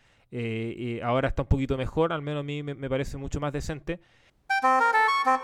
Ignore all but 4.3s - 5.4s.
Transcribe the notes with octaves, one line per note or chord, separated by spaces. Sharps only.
G5
C4
A#4
A4
C#6
C4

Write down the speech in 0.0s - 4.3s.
eh, y ahora está un poquito mejor, al menos a mí me, parece mucho más decente,